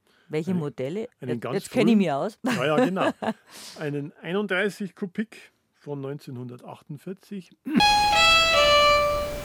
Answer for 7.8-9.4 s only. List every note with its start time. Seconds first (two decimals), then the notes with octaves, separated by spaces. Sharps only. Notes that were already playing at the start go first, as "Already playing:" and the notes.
Already playing: G#5
8.14 E5
8.55 D5